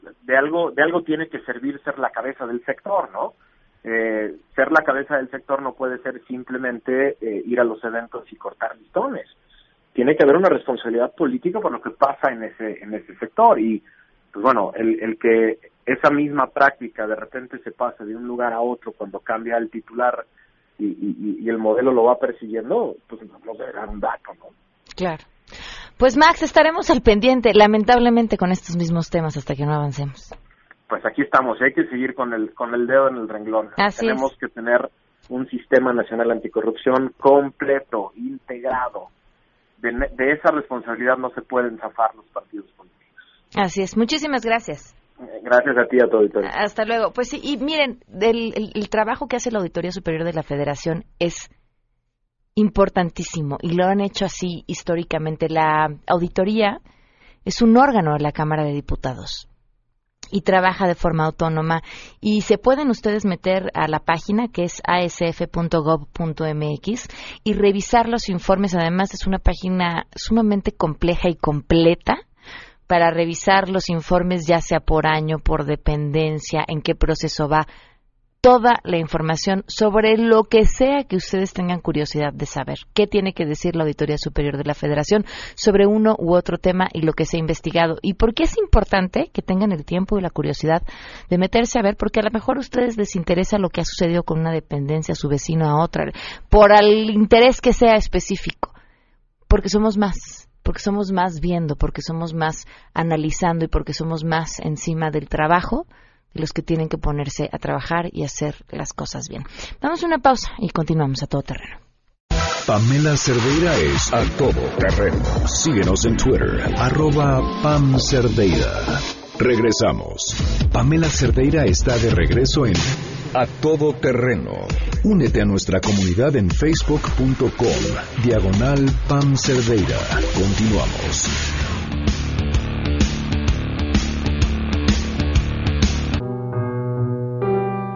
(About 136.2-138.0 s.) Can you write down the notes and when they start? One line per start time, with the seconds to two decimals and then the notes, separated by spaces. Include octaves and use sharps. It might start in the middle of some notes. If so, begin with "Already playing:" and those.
Already playing: B2 G3
136.52 B2
136.97 B2
137.41 G3 G4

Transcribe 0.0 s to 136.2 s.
de algo de algo tiene que servir ser la cabeza del sector, ¿no? Eh, ser la cabeza del sector no puede ser simplemente eh, ir a los eventos y cortar listones. Tiene que haber una responsabilidad política por lo que pasa en ese en ese sector y pues bueno, el, el que esa misma práctica de repente se pase de un lugar a otro cuando cambia el titular y, y, y el modelo lo va persiguiendo, pues nos debe dar un dato, ¿no? Claro. Pues Max, estaremos al pendiente, lamentablemente, con estos mismos temas hasta que no avancemos. pues aquí estamos, hay que seguir con el con el dedo en el renglón. Así Tenemos que tener un sistema nacional anticorrupción completo, integrado. De, esa responsabilidad no se pueden zafar los partidos políticos. Así es. Muchísimas gracias. Eh, Gracias a ti a tu auditorio. Hasta luego. Pues sí, y miren, del, el, el trabajo que hace la Auditoría Superior de la Federación es importantísimo y lo han hecho así históricamente. La auditoría es un órgano de la Cámara de Diputados y trabaja de forma autónoma y se pueden ustedes meter a la página que es asf.gov.mx y revisar los informes. Además es una página sumamente compleja y completa para revisar los informes ya sea por año, por dependencia, en qué proceso va toda la información sobre lo que sea que ustedes tengan curiosidad de saber. ¿Qué tiene que decir la Auditoría Superior de la Federación sobre uno u otro tema y lo que se ha investigado? ¿Y por qué es importante que tengan el tiempo y la curiosidad de meterse a ver? Porque a lo mejor a ustedes les interesa lo que ha sucedido con una dependencia, su vecino a otra, por el interés que sea específico. Porque somos más porque somos más viendo, porque somos más analizando y porque somos más encima del trabajo los que tienen que ponerse a trabajar y hacer las cosas bien. Vamos a una pausa y continuamos a todo terreno. Pamela Cerdeira es a todo terreno. Síguenos en Twitter, arroba Pam Cerdeira. Regresamos. Pamela Cerdeira está de regreso en A Todo Terreno. Únete a nuestra comunidad en facebook.com, diagonal Pam Cerdeira. Continuamos.